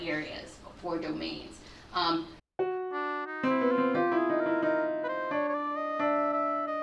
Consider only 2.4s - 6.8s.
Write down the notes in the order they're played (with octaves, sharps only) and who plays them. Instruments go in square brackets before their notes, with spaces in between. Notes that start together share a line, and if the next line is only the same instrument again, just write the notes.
[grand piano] F#4
[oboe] D4
D#4
[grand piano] C4
[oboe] E4
[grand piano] B3
[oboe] F4
[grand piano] C4
[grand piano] F4 [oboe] G4
[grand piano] E4
[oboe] G#4
[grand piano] D#4
[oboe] A#4
[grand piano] E4
[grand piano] D#4 [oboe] A#4
[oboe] B4
C5
[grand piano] D4 [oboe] C#5
[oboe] C#5
D5
D#5
[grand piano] D4 [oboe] E5
[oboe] E5
D#5